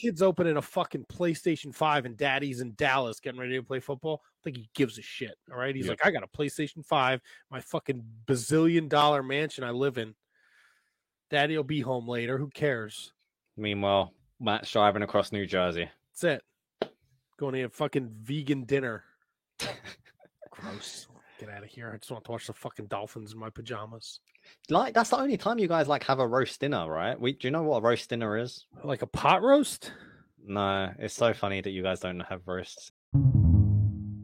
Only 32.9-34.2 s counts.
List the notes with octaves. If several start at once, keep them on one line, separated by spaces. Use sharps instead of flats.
C#3
C3
G#2
E2
G#2